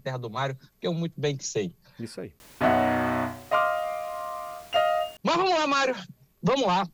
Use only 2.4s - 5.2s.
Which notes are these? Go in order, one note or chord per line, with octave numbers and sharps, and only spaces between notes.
B1 F#2 B2 D#4 E5 F#5
D#5 F5 C6 D6 F6
D#5 F5 F7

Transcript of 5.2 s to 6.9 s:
Mas vamos lá, Mário. Vamos lá.